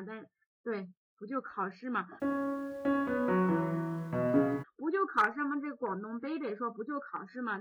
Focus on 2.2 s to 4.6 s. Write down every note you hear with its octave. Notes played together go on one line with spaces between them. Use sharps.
C#4
C#4
B3
F#3
E3
B2
C#3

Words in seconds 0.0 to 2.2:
但对。不就考试吗？